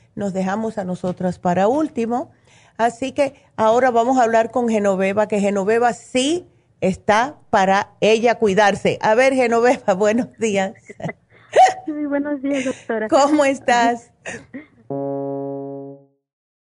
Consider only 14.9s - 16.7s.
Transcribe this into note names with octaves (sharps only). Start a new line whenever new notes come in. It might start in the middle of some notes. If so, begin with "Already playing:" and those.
Already playing: C#3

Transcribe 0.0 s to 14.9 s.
nos dejamos a nosotras para último. Así que ahora vamos a hablar con Genoveva, que Genoveva sí está para ella cuidarse. A ver, Genoveva, buenos días. buenos días, doctora. ¿Cómo estás?